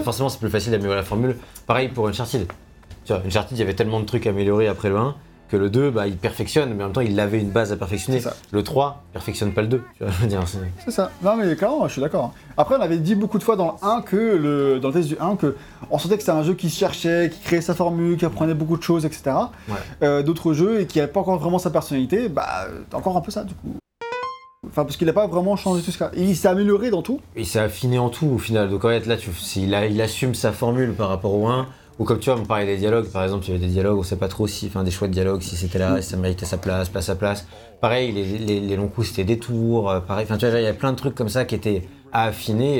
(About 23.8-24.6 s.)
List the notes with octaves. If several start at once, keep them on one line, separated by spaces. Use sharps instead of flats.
A#4
B4
C6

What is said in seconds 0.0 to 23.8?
Forcément, c'est plus facile d'améliorer la formule. Pareil pour Uncharted. Tu vois, Uncharted, il y avait tellement de trucs à améliorer après le 1 que le 2, bah, il perfectionne, mais en même temps, il avait une base à perfectionner. Ça. Le 3, perfectionne pas le 2. Tu vois, je veux dire, c'est- ça. Non, mais clairement, je suis d'accord. Après, on avait dit beaucoup de fois dans le 1 que le, dans le test du 1 que on sentait que c'était un jeu qui cherchait, qui créait sa formule, qui apprenait beaucoup de choses, etc. Ouais. Euh, D'autres jeux et qui n'avait pas encore vraiment sa personnalité, bah, encore un peu ça du coup.